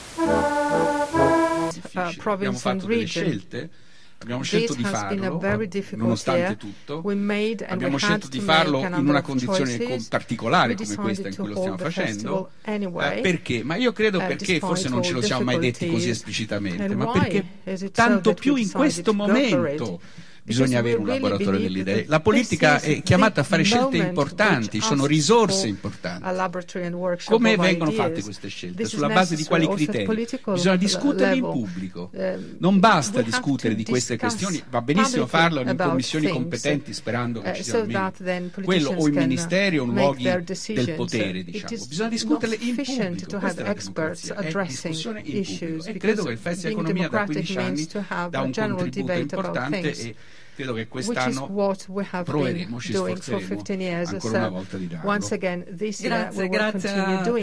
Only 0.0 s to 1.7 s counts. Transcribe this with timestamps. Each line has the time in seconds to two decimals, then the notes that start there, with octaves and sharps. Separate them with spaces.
0.17 E4
0.24 E2 E3 A3 D4
0.68 E2 E3 A3
1.12 F2 C#3 E3 E4
1.56 E3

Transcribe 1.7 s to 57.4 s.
difficile. Abbiamo fatto delle scelte Abbiamo scelto di farlo, nonostante tutto. Abbiamo scelto di farlo in una condizione particolare come questa in cui lo stiamo facendo. Eh, perché? Ma io credo uh, perché, forse non ce lo siamo mai detti così esplicitamente, ma perché tanto più in questo momento bisogna avere un laboratorio delle idee. La politica è chiamata a fare scelte importanti, sono risorse importanti. Come vengono fatte queste scelte? Sulla base di quali criteri? Bisogna discuterle in pubblico. Um, non basta discutere di queste questioni, va benissimo farlo in commissioni competenti sperando che uh, ci sia almeno quello o i ministeri o luoghi del potere, diciamo. Bisogna discuterle in pubblico. Questa è la discussione in pubblico. E credo che il Festival Economia da 15 anni dà un contributo importante e credo che quest'anno proveremo, ci sforzeremo ancora una volta di darlo. Grazie, grazie a